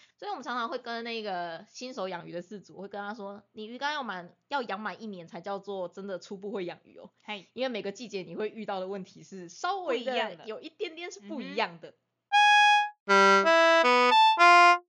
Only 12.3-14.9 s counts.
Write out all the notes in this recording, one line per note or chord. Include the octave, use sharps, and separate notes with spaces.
G#5
G3
E4
B3
A5
F4